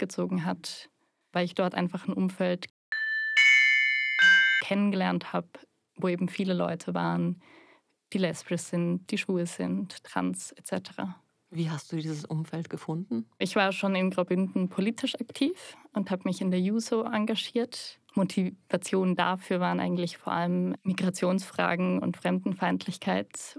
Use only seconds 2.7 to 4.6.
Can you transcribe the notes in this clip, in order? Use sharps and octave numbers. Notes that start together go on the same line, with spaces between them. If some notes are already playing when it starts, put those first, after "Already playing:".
A6
A6 C7 C#7 F#7
G6 F#7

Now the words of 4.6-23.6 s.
kennengelernt habe, wo eben viele Leute waren, die lesbisch sind, die schwul sind, trans etc. Wie hast du dieses Umfeld gefunden? Ich war schon in Graubünden politisch aktiv und habe mich in der JUSO engagiert. Motivation dafür waren eigentlich vor allem Migrationsfragen und Fremdenfeindlichkeit,